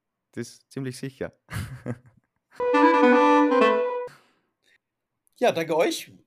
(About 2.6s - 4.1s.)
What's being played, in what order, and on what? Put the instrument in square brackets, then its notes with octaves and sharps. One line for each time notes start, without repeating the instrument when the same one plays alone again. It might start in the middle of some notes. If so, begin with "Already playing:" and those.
Already playing: [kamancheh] B4
[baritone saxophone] D4
E4
D4
B3
[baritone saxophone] D4 [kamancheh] B4
[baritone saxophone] C4 [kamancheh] B4
[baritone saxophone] A3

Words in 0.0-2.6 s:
Das ist ziemlich sicher.